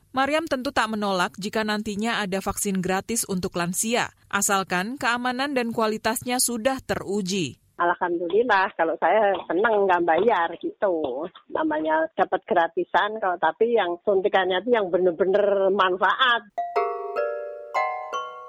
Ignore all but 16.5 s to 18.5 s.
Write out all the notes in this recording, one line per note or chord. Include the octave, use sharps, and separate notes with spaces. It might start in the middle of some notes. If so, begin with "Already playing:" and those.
F5
G4 G#4 A#4 C5 F5 A#5
A#4 B4 D5
D#5 F#5 G5 A#5 C6
B4 C#6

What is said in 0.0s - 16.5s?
Mariam tentu tak menolak jika nantinya ada vaksin gratis untuk lansia, asalkan keamanan dan kualitasnya sudah teruji. Alhamdulillah kalau saya senang nggak bayar gitu. Namanya dapat gratisan kalau tapi yang suntikannya itu yang benar-benar manfaat.